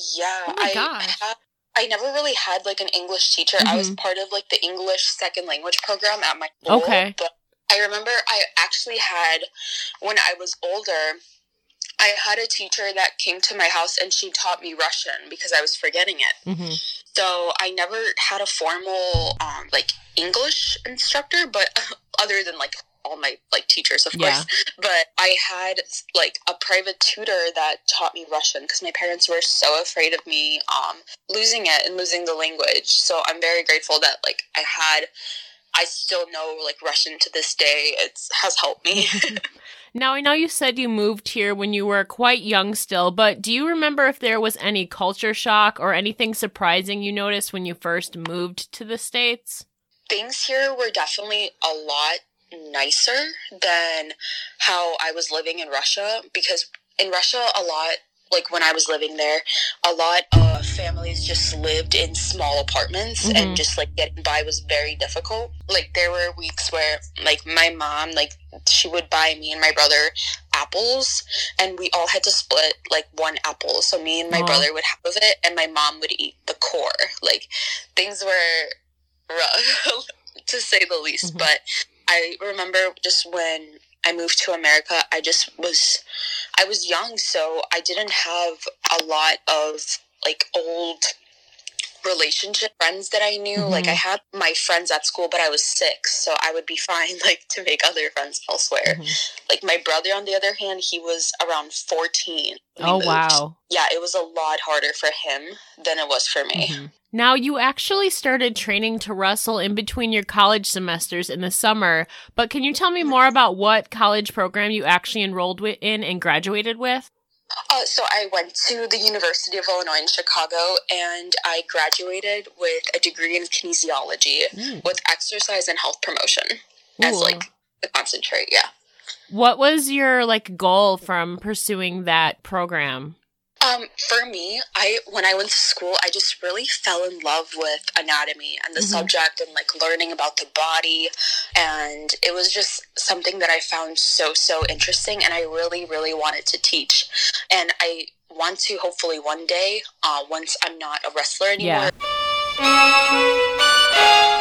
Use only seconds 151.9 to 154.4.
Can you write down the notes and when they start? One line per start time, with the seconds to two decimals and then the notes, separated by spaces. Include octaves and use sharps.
152.01 D5
152.60 C#4 E6
153.13 B4
153.58 D5 F#6
153.93 G#4 F5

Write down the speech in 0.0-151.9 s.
yeah. Oh my I gosh. had- I never really had like an English teacher. I was Mhm. part of like the English second language program at my school. Okay. But I remember I actually had when I was older. I had a teacher that came to my house and she taught me Russian because I was forgetting it. hmm So I never had a formal um, like English instructor, but other than like all my like teachers, of Yeah. course. But I had like a private tutor that taught me Russian because my parents were so afraid of me um, losing it and losing the language. So I'm very grateful that like I had. I still know like Russian to this day. It has helped me. Now, I know you said you moved here when you were quite young still, but do you remember if there was any culture shock or anything surprising you noticed when you first moved to the States? things here were definitely a lot nicer than how I was living in Russia because in Russia a lot like when I was living there a lot of families just lived in small apartments Mhm. and just like getting by was very difficult like there were weeks where like my mom like she would buy me and my brother apples and we all had to split like one apple so me and my Aw. brother would have it and my mom would eat the core like things were rough to say the least Mhm. but i remember just when i moved to america i just was i was young so i didn't have a lot of like old relationship friends that i knew like i Mhm. had my friends at school but i was six so i would be fine like to make other friends elsewhere Mhm. like my brother on the other hand he was around 14 Oh, wow. yeah it was a lot harder for him than it was for me Mhm. Now, you actually started training to wrestle in between your college semesters in the summer, but can you tell me more about what college program you actually enrolled in and graduated with? Uh, so I went to the University of Illinois in Chicago, and I graduated with a degree in kinesiology Mm. with exercise and health promotion as like the concentrate. Yeah. What was your like goal from pursuing that program? Um, for me, I when I went to school, I just really fell in love with anatomy and the Mhm. subject and like learning about the body, and it was just something that I found so so interesting, and I really really wanted to teach, and I want to hopefully one day, uh, once I'm not a wrestler anymore, Yeah.